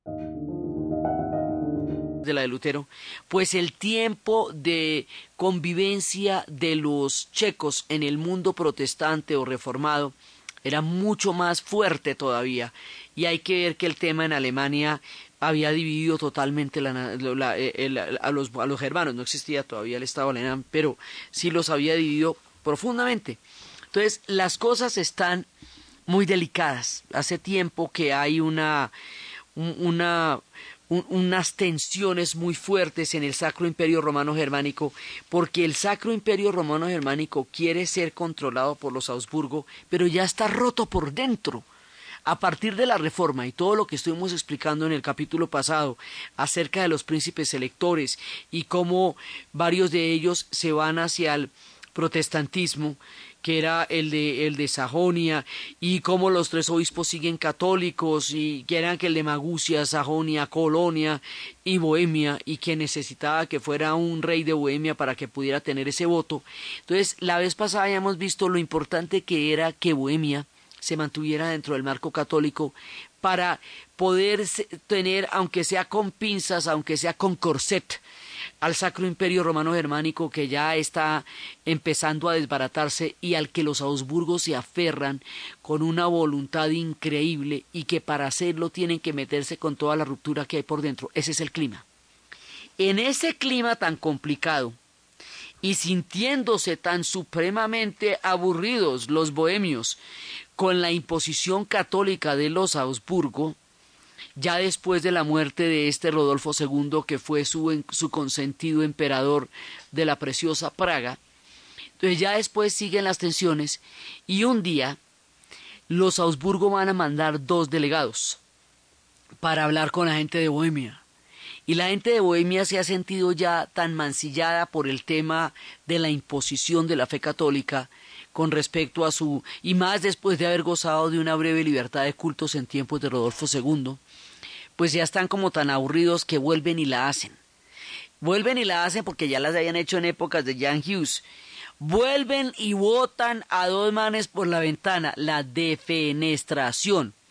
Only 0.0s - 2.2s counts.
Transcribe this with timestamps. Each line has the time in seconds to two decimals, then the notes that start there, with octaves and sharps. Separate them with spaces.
0.06 D#2 D#5 F5
0.21 D#2
0.35 D3
0.48 F3
0.63 D#2
0.76 D#2
0.90 D#2 D#5 F5
1.04 D#2 E5 F#5
1.18 D#2 E5 F#5
1.33 D#2 D#5 F5
1.48 D#2
1.61 D3
1.75 D#2
1.89 D#2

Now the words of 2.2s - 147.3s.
de la de Lutero, pues el tiempo de convivencia de los checos en el mundo protestante o reformado era mucho más fuerte todavía. Y hay que ver que el tema en Alemania había dividido totalmente eh, a, los, a los germanos. No existía todavía el Estado alemán, pero sí los había dividido profundamente. Entonces, las cosas están muy delicadas. Hace tiempo que hay una, una, unas tensiones muy fuertes en el Sacro Imperio Romano Germánico, porque el Sacro Imperio Romano Germánico quiere ser controlado por los Augsburgo, pero ya está roto por dentro. A partir de la reforma y todo lo que estuvimos explicando en el capítulo pasado acerca de los príncipes electores y cómo varios de ellos se van hacia el protestantismo, que era el de, el de Sajonia, y cómo los tres obispos siguen católicos, y que eran que el de Magucia, Sajonia, Colonia y Bohemia, y que necesitaba que fuera un rey de Bohemia para que pudiera tener ese voto. Entonces, la vez pasada habíamos visto lo importante que era que Bohemia se mantuviera dentro del marco católico para poder tener, aunque sea con pinzas, aunque sea con corset, al Sacro Imperio Romano Germánico que ya está empezando a desbaratarse y al que los Augsburgos se aferran con una voluntad increíble y que para hacerlo tienen que meterse con toda la ruptura que hay por dentro. Ese es el clima. En ese clima tan complicado y sintiéndose tan supremamente aburridos los bohemios con la imposición católica de los Augsburgo, ya después de la muerte de este Rodolfo II, que fue su, su consentido emperador de la preciosa Praga, entonces ya después siguen las tensiones y un día los Augsburgo van a mandar dos delegados para hablar con la gente de Bohemia. Y la gente de Bohemia se ha sentido ya tan mancillada por el tema de la imposición de la fe católica con respecto a su, y más después de haber gozado de una breve libertad de cultos en tiempos de Rodolfo II, pues ya están como tan aburridos que vuelven y la hacen. Vuelven y la hacen porque ya las habían hecho en épocas de Jan Hughes. Vuelven y votan a dos manes por la ventana, la defenestración.